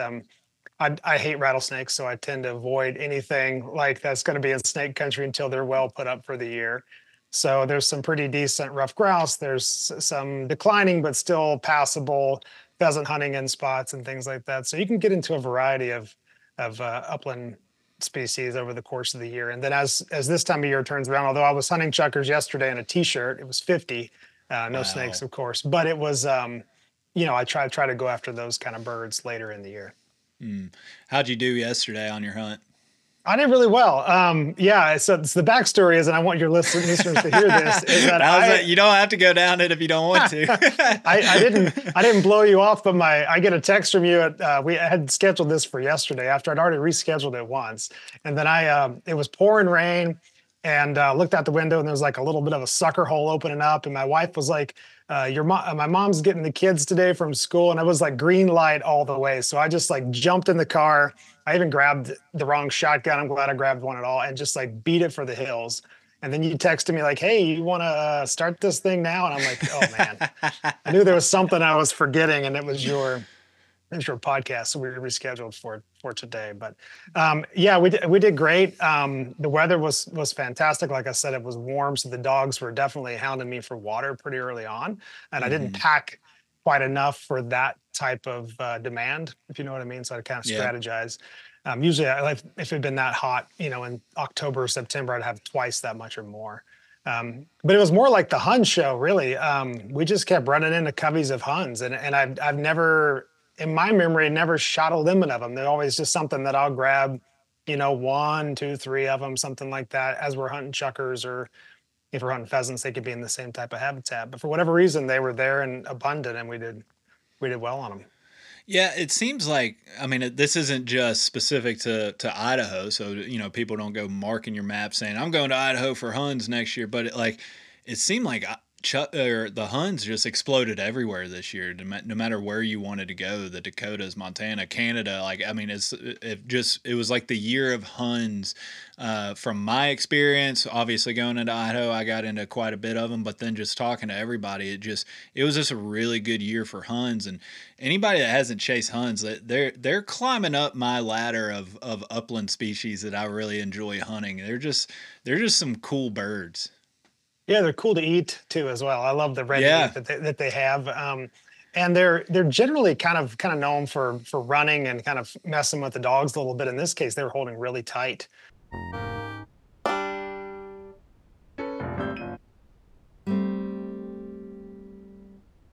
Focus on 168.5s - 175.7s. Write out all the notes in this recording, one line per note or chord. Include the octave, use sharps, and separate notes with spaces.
F1 A#5
G#2 A#3 C#4 G4 A#4
G3 D4
C#4 A4 B4
F1 A#1
G#1 G3 A3 C4 E6 G6
F#1 A#2 D#7
G3 A3 C4